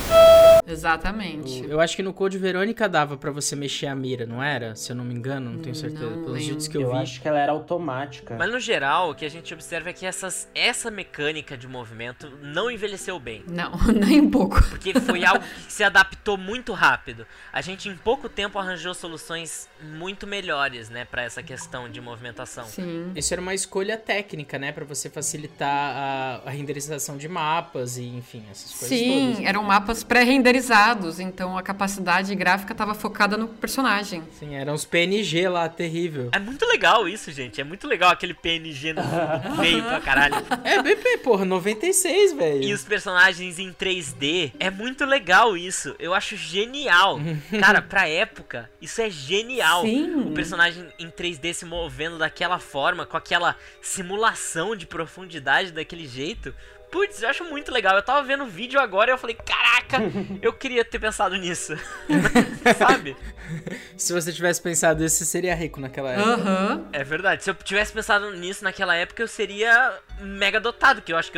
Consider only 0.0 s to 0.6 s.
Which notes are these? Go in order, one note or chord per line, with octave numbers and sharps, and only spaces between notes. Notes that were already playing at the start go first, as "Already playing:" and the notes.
E5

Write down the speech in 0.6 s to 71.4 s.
Exatamente. Eu acho que no Code Verônica dava pra você mexer a mira, não era? Se eu não me engano, não tenho certeza. Não Pelos vídeos que eu, Eu vi. acho que ela era automática. Mas no geral, o que a gente observa é que essas, essa mecânica de movimento não envelheceu bem. Não, nem um pouco. Porque foi algo que se adaptou muito rápido. A gente em pouco tempo arranjou soluções muito melhores, né, Pra essa questão de movimentação. Sim. Isso era uma escolha técnica, né? Pra você facilitar a, a renderização de mapas e, enfim, essas coisas Sim, todas. eram mapas pré-renderizados, então a capacidade gráfica estava focada no personagem. Sim, eram os PNG lá, terrível. É muito legal isso, gente. É muito legal aquele PNG no fundo, feio pra caralho. É, BP, porra, 96, velho. E os personagens em 3D, é muito legal isso. Eu acho genial. Cara, pra época, isso é genial. Sim. O personagem em 3D se movendo daquela forma, com aquela simulação de profundidade daquele jeito. Putz, eu acho muito legal. Eu tava vendo o vídeo agora e eu falei, caraca, eu queria ter pensado nisso. Sabe? Se você tivesse pensado isso, você seria rico naquela época. Aham. É verdade. Se eu tivesse pensado nisso naquela época, eu seria mega dotado, que eu acho que